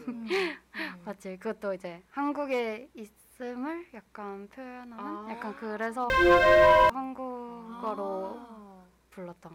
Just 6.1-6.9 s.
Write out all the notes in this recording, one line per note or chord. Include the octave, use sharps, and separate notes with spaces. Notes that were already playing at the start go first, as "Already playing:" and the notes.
Already playing: C5
F4
C5 D#5
B5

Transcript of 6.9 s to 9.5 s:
한국어로 아. 불렀던